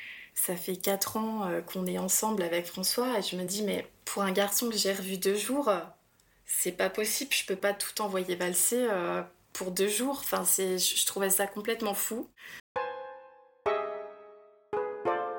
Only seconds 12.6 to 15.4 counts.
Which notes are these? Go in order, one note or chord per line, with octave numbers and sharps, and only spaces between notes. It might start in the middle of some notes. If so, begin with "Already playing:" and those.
B4 C5 G#5 A5
G4 G#4 D#5 E5 C#6
G#4 B4
F4 A4 C5 D5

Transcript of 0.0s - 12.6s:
Ça fait quatre ans euh, qu'on est ensemble avec François et je me dis, mais pour un garçon que j'ai revu deux jours, c'est pas possible, je peux pas tout envoyer valser euh, pour deux jours. Enfin, je trouvais ça complètement fou.